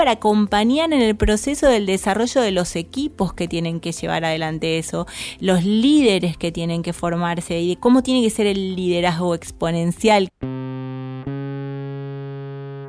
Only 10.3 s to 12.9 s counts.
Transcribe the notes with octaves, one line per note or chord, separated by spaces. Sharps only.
C3
C#3